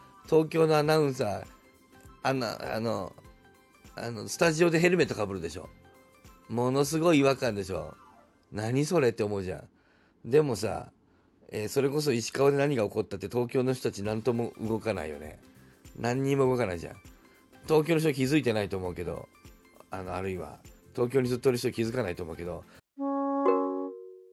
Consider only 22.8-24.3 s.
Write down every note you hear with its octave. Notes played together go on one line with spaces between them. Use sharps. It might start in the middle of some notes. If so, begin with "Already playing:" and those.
C#4
F#4 A#4